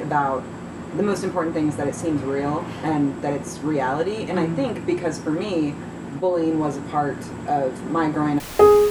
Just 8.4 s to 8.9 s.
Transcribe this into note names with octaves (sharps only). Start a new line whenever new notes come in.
G#4